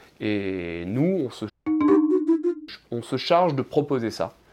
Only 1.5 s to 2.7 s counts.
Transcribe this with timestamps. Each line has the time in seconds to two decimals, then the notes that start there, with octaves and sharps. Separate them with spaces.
1.66 D#4
1.81 D4
1.88 D#4 G4
2.10 F#4
2.27 E4
2.44 F4